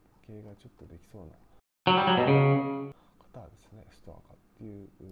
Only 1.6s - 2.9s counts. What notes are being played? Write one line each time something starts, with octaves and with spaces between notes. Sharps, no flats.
F#3
G3
F#3
B2
C#3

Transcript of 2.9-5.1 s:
方はですねストアカっていう